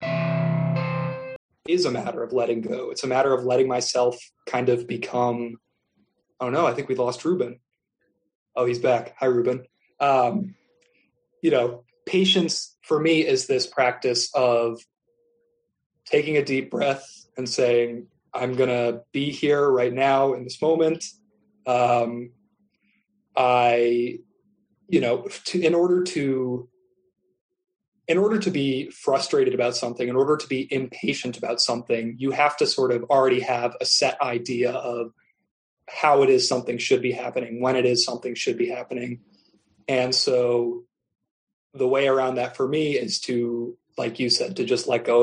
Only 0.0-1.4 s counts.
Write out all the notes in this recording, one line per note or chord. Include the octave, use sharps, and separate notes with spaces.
C3 E3 C4 E5
C5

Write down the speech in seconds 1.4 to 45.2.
is a matter of letting go. It's a matter of letting myself kind of become. Oh no, I think we lost Ruben. Oh, he's back. Hi, Ruben. Um, you know, patience for me is this practice of taking a deep breath and saying, I'm going to be here right now in this moment. Um, I, you know, to, in order to, in order to be frustrated about something, in order to be impatient about something, you have to sort of already have a set idea of how it is something should be happening, when it is something should be happening. And so the way around that for me is to, like you said, to just let go